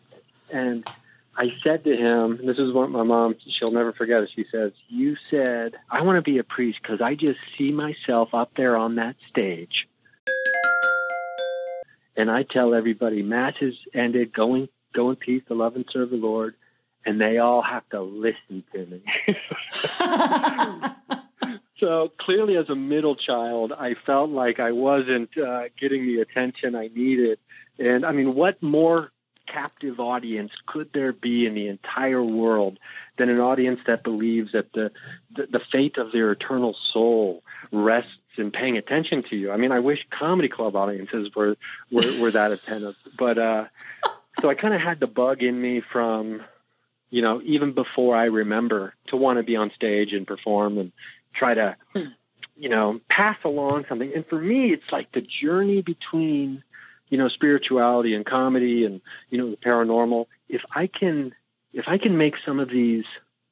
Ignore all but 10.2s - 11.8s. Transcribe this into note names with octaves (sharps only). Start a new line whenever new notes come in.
C5 G#6
G#6
F5
F6
C5 F6
F5
C5
F5